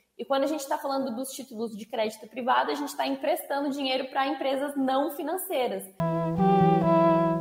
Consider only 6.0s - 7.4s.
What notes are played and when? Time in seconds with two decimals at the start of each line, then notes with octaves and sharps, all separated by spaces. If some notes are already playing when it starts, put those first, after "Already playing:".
Already playing: E3 E4
6.38 F#3 G4
6.61 E3
6.84 E3 E4